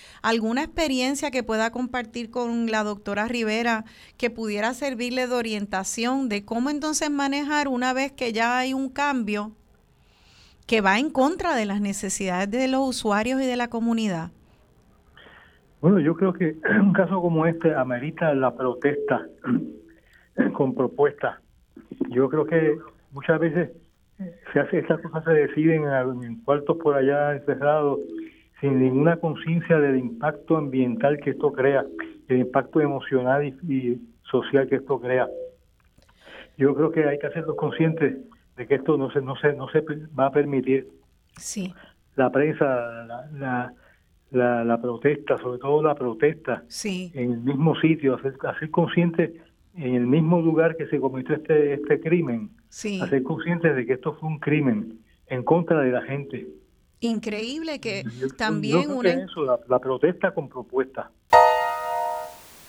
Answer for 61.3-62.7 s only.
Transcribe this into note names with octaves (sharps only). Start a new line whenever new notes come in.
B4 D#5 F5 A5 A#5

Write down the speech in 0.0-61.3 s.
alguna experiencia que pueda compartir con la doctora Rivera que pudiera servirle de orientación de cómo entonces manejar una vez que ya hay un cambio que va en contra de las necesidades de los usuarios y de la comunidad? Bueno, yo creo que un caso como este amerita la protesta con propuestas. Yo creo que muchas veces se hace estas cosas se deciden en, en cuartos por allá encerrados sin ninguna conciencia del impacto ambiental que esto crea, el impacto emocional y, y, social que esto crea. Yo creo que hay que hacerlos conscientes de que esto no se no se no se va a permitir. Sí. La prensa, la, la, la, la protesta, sobre todo la protesta, sí. en el mismo sitio, hacer, hacer consciente en el mismo lugar que se cometió este este crimen, sí. hacer conscientes de que esto fue un crimen en contra de la gente. Increíble que yo, también yo una que eso, la, la protesta con propuesta.